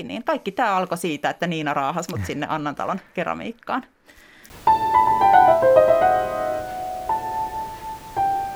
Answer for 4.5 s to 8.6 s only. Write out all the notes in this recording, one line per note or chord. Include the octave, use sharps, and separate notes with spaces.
A5
B5
A5
G5
F#5
E5
C5
D#5
E5
F#5
A5
G5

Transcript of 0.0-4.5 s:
Niin kaikki tämä alkoi siitä, että Niina raahas mut sinne Annantalon keramiikkaan.